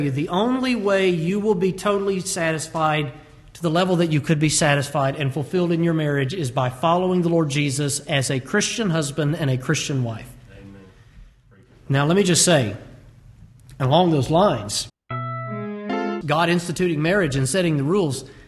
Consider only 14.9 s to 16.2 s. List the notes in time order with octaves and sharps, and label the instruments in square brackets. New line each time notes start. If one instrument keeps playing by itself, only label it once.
[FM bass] B2 [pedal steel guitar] E5
[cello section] G#3
[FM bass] C4 [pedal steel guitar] F4 [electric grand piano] A4 F5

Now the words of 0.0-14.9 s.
you, the only way you will be totally satisfied to the level that you could be satisfied and fulfilled in your marriage is by following the Lord Jesus as a Christian husband and a Christian wife. Amen. Now, let me just say, along those lines,